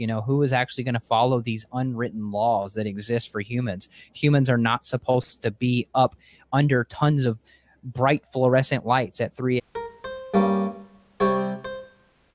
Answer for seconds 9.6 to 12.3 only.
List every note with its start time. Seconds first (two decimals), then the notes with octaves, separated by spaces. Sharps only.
9.75 A#4
10.04 C5
10.34 G2 G3 A#3 C#4
11.20 C3 G3 C4 C#5
11.65 C5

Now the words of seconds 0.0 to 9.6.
You know, who is actually going to follow these unwritten laws that exist for humans? Humans are not supposed to be up under tons of bright fluorescent lights at 3